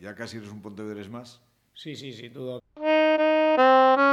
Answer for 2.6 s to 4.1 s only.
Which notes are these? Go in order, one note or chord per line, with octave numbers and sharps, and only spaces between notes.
D#4
D#4
C4
C#4